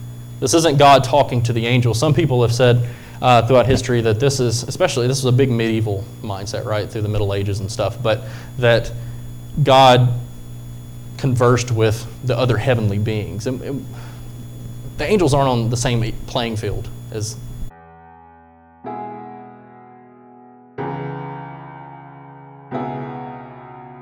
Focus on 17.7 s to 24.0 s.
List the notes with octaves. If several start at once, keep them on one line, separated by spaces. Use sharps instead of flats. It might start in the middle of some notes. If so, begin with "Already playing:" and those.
Already playing: E2
B2 G#3 E4 G#4
C#2 C#3 E3 B3 G#4
C#2 B2 B3 E4 G#4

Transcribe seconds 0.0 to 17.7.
This isn't God talking to the angels. Some people have said uh, throughout history that this is, especially, this is a big medieval mindset, right, through the Middle Ages and stuff, but that God conversed with the other heavenly beings. And, and the angels aren't on the same playing field as